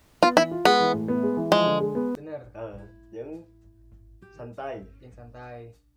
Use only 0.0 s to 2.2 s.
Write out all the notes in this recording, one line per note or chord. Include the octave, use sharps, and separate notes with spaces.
B3 F4
E3 E4
F4
G#3 B3
E3
A2
B3
G#3
E3
F3 G#3
D3
G#3
B3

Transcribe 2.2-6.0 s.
Bener, Eh, yang santai. Yang santai.